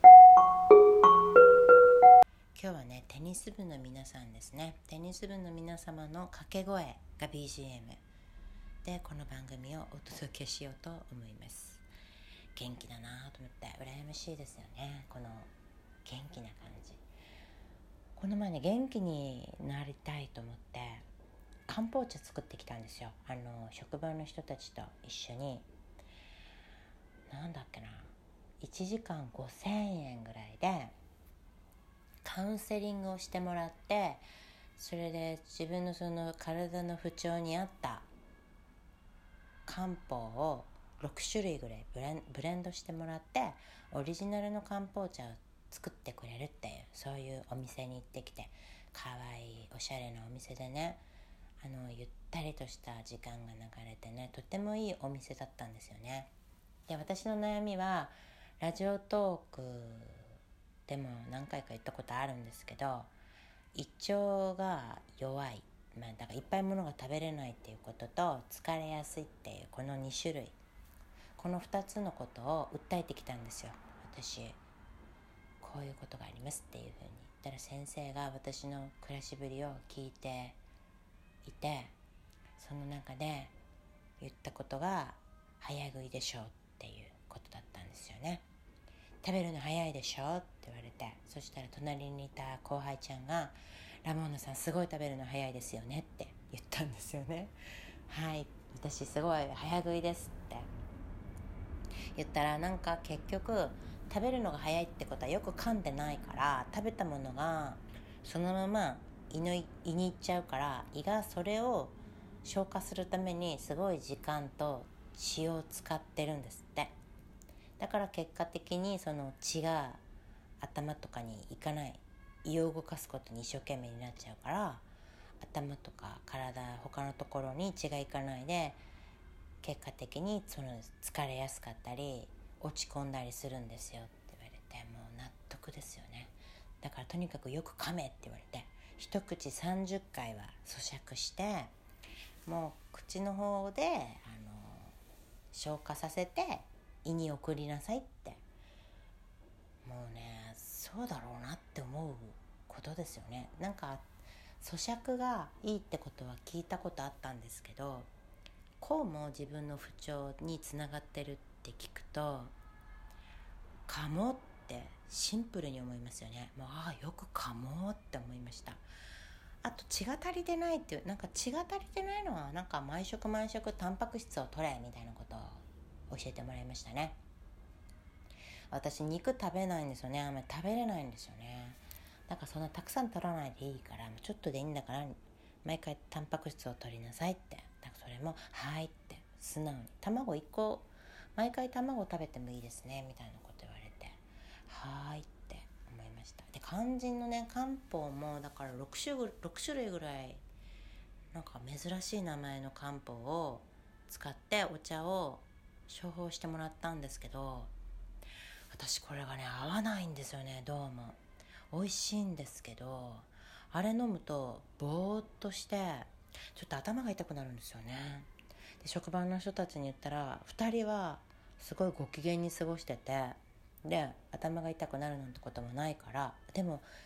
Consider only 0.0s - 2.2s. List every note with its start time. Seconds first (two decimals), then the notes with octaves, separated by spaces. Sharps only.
0.04 F#5
0.37 C#6
0.71 G#4
1.04 C#6
1.36 B4
1.69 B4
2.02 F#5